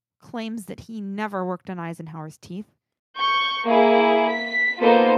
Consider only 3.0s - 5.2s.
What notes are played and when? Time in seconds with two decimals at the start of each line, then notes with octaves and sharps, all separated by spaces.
3.17 C#6 G6 C#7
3.65 A#3 E4 G#4
4.29 B6
4.80 A#3 B3 D#4 F4 A4 C5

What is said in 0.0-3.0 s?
claims that he never worked on Eisenhower's teeth.